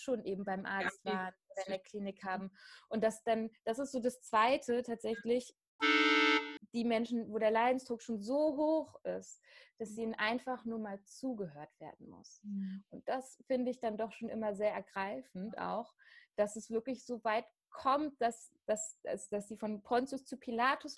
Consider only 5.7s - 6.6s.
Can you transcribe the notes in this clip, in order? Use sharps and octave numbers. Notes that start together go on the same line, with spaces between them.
D4 D#4 A4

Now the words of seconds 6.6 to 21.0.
die Menschen, wo der Leidensdruck schon so hoch ist, dass ihnen einfach nur mal zugehört werden muss. Mhm. Und das finde ich dann doch schon immer sehr ergreifend auch, dass es wirklich so weit kommt, dass, dass, dass, dass sie von Pontius zu Pilatus